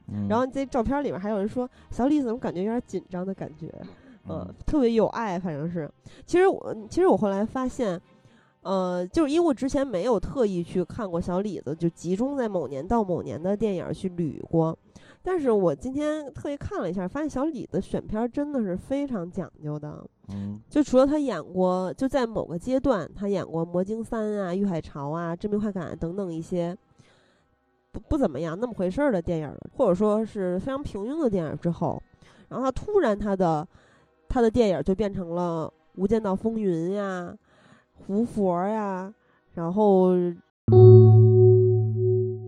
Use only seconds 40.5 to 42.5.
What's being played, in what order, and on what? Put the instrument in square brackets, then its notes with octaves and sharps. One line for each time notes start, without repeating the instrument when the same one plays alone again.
[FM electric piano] A2 F#4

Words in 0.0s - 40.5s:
嗯、然后这照片里面还有人说，小李怎么感觉有点紧张的感觉？嗯嗯，特别有爱，反正是。其实我其实我后来发现，呃，就是因为我之前没有特意去看过小李子，就集中在某年到某年的电影去捋过。但是我今天特意看了一下，发现小李子选片真的是非常讲究的。嗯就除了他演过，就在某个阶段，他演过《魔晶三》啊、《玉海潮》啊、《致命快感》等等一些不不怎么样那么回事儿的电影儿，或者说是非常平庸的电影儿之后，然后他突然他的他的电影儿就变成了《无间道风云》呀、《胡佛》呀。然后，